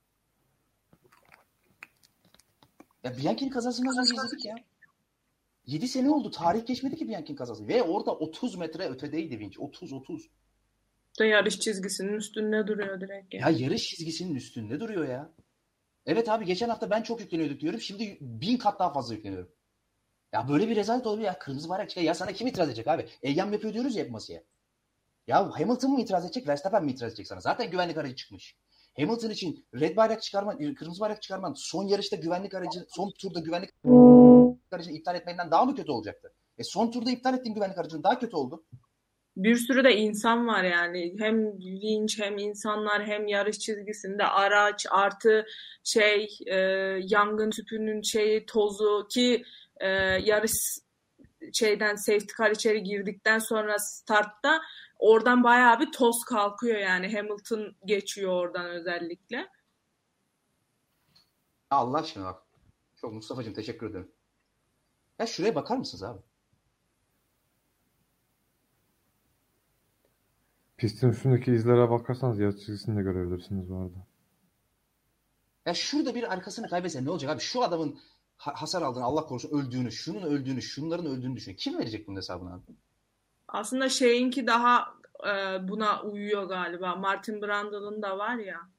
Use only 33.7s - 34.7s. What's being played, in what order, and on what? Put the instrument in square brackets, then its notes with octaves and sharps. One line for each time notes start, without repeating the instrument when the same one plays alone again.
[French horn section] D#2 D3 B3